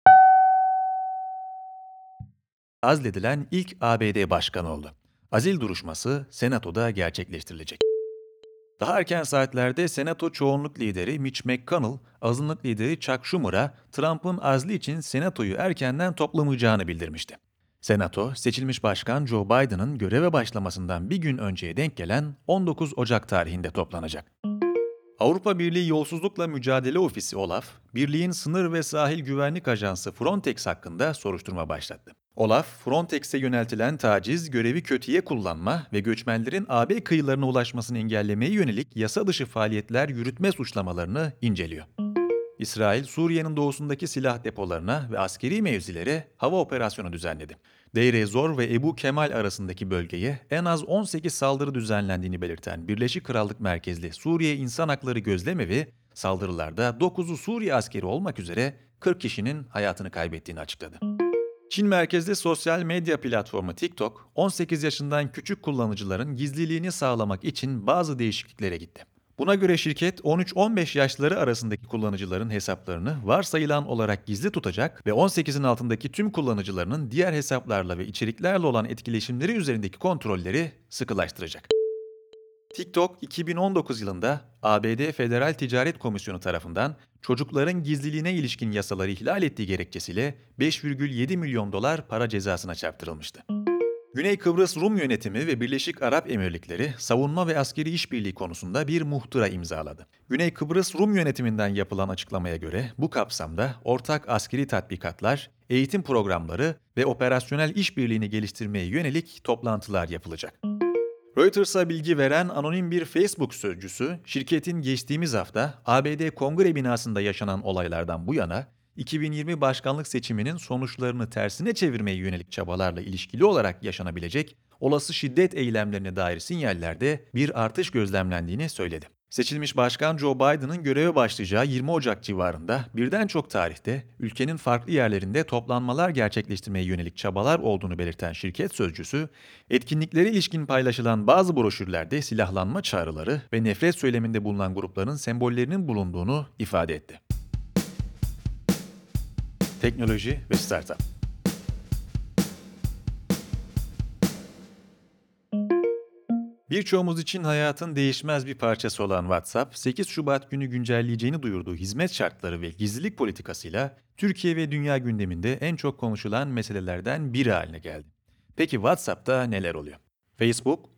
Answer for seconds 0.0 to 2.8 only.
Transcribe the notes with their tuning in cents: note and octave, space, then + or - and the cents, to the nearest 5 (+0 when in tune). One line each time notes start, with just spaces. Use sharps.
F#5 +35